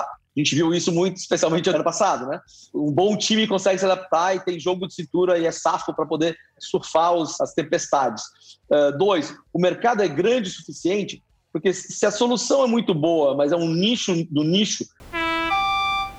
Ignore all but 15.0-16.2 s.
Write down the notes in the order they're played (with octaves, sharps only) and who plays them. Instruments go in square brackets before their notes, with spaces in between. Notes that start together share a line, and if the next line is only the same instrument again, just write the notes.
[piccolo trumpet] E4
[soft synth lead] G5 [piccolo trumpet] D6